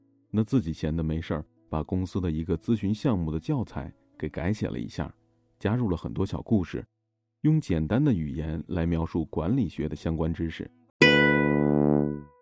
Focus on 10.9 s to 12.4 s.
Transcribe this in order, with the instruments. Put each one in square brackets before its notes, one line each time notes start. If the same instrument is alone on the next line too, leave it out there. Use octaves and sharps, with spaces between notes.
[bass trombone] D2 [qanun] B4